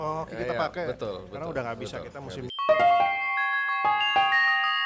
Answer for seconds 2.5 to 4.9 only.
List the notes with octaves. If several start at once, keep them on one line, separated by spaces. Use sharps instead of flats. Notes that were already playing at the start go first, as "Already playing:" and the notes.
Already playing: G7
C#6
D#5
C7
F5
C#6
G5
C7
C7
G#6
G#6
C#6
G#5 D#6
F7
G5 F7
A#6
D#6
D#6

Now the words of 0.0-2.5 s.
Oh, Ya, kita ya, pakai. betul, Karena betul, udah nggak bisa betul, kita mesti bisa.